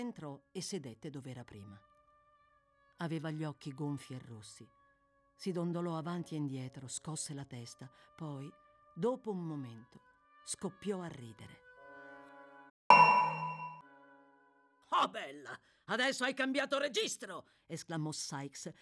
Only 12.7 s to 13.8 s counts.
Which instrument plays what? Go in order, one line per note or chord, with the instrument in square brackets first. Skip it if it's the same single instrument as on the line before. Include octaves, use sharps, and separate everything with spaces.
[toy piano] B5